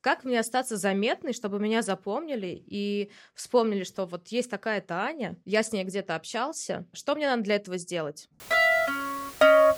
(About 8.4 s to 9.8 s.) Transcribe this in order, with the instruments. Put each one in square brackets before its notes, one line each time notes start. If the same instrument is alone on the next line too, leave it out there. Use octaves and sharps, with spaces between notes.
[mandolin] E5 F5
C#4
[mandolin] C#4 [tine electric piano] D#5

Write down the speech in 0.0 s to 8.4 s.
Как мне остаться заметной, чтобы меня запомнили и вспомнили, что вот есть такая-то Аня, я с ней где-то общался. Что мне надо для этого сделать?